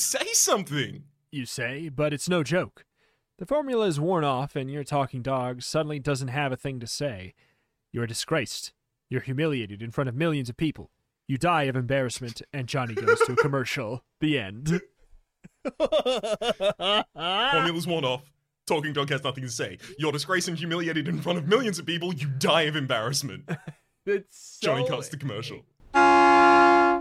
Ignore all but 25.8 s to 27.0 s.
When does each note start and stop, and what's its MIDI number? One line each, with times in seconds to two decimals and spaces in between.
25.96 26.96 61
25.96 26.96 65